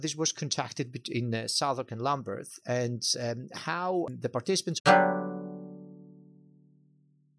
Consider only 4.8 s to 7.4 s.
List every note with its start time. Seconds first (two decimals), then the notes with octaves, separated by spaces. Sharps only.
4.86 D3 F#3 G3 B3 D4